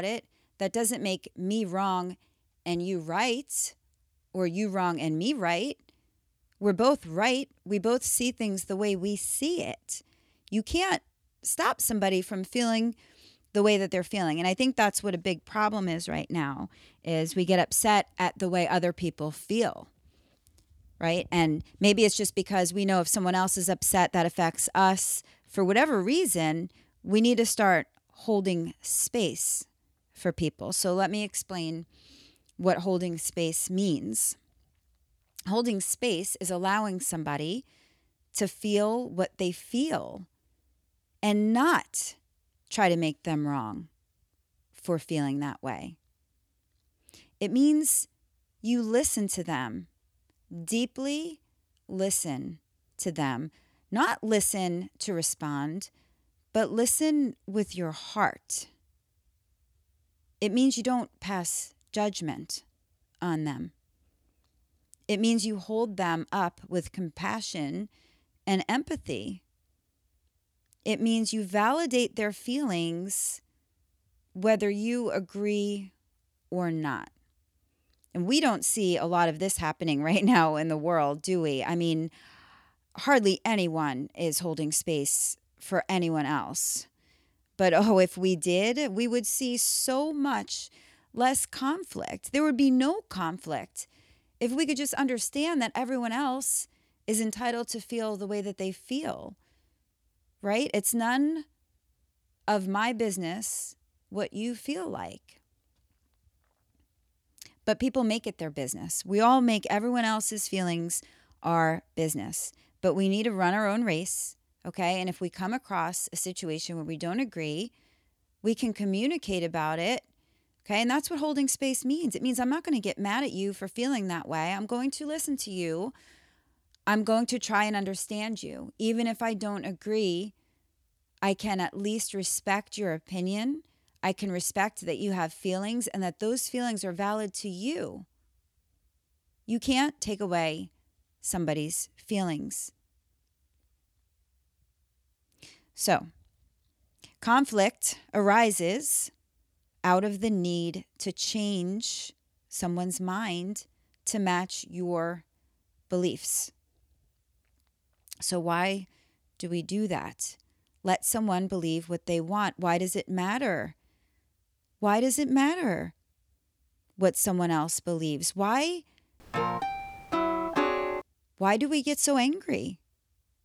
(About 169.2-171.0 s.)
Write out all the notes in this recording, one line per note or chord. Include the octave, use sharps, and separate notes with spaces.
A#2 F3 A#4
G5
F#3 E4
C4 D4 F#4 G#4 C#5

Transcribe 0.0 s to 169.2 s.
it. That doesn't make me wrong and you right, or you wrong and me right. We're both right. We both see things the way we see it. You can't stop somebody from feeling the way that they're feeling. And I think that's what a big problem is right now is we get upset at the way other people feel. Right? And maybe it's just because we know if someone else is upset that affects us for whatever reason, we need to start holding space for people. So let me explain what holding space means. Holding space is allowing somebody to feel what they feel and not try to make them wrong for feeling that way. It means you listen to them, deeply listen to them, not listen to respond, but listen with your heart. It means you don't pass judgment on them. It means you hold them up with compassion and empathy it means you validate their feelings whether you agree or not. And we don't see a lot of this happening right now in the world, do we? I mean, hardly anyone is holding space for anyone else. But oh, if we did, we would see so much less conflict. There would be no conflict if we could just understand that everyone else is entitled to feel the way that they feel right? It's none of my business what you feel like. But people make it their business. We all make everyone else's feelings our business. but we need to run our own race. Okay. And if we come across a situation where we don't agree, we can communicate about it. Okay. And that's what holding space means. It means I'm not going to get mad at you for feeling that way. I'm going to listen to you. I'm going to try and understand you. Even if I don't agree, I can at least respect your opinion. I can respect that you have feelings and that those feelings are valid to you. You can't take away somebody's feelings. So, conflict arises out of the need to change someone's mind to match your beliefs. So, why do we do that? Let someone believe what they want. Why does it matter? Why does it matter what someone else believes? Why